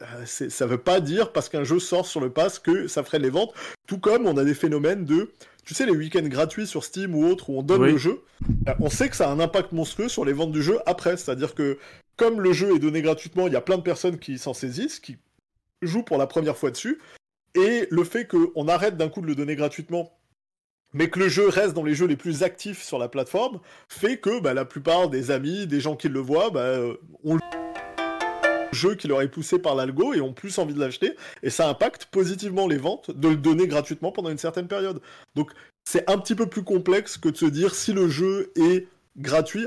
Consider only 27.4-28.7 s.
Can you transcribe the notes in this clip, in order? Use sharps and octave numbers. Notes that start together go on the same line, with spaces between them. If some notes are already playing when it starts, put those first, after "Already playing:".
Already playing: F4
E3
G3 B3
E3 E4 G4
B3 F4 A4
E3 D5 F5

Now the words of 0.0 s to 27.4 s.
Euh, ça veut pas dire parce qu'un jeu sort sur le pass que ça freine les ventes. Tout comme on a des phénomènes de, tu sais, les week-ends gratuits sur Steam ou autres où on donne Oui. le jeu. Euh, on sait que ça a un impact monstrueux sur les ventes du jeu après. C'est-à-dire que comme le jeu est donné gratuitement, il y a plein de personnes qui s'en saisissent, qui jouent pour la première fois dessus. Et le fait qu'on arrête d'un coup de le donner gratuitement mais que le jeu reste dans les jeux les plus actifs sur la plateforme, fait que bah, la plupart des amis, des gens qui le voient, bah, euh, ont le